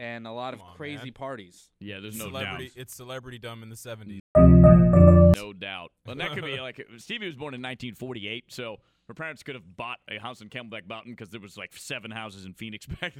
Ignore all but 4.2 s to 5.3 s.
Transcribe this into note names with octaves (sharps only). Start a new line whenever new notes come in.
D2 C3 F3 D#5
A#1 A#2 F3 D#5
F2 D3 F3 D5
D5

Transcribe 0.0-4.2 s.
and a lot of on, crazy man. parties. Yeah, there's no celebrity. doubt. It's celebrity dumb in the seventies.